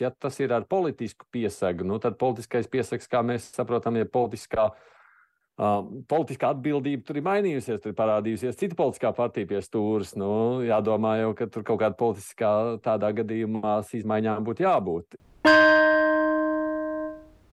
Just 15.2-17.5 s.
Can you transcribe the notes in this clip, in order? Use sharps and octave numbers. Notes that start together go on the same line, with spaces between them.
D#4 D#5 C6 G6 G#6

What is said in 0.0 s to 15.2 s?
Ja tas ir ar politisku piesagu, nu, tad politiskais piesags, kā mēs saprotam, ir politiskā uh, Uh, politiskā atbildība tur ir mainījusies, tur ir parādījusies cita politiskā partija pie stūres. Nu, jādomā jau, ka tur kaut kāda politiskā tādā gadījumā izmaiņām būtu jābūt.